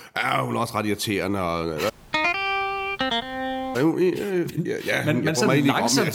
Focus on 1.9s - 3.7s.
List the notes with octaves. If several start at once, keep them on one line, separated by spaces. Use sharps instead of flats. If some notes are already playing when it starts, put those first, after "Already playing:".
D#4
F4
G4
C4
A#3
C4